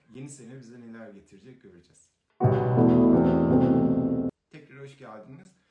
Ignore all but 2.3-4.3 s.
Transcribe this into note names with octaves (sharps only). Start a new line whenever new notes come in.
B1 B2 G3 B3 F#4
E2 B2 A3 E4
E2 B2 A3 C4
C2 B2 A3 C4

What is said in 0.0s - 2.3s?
Yeni sene bize neler getirecek göreceğiz.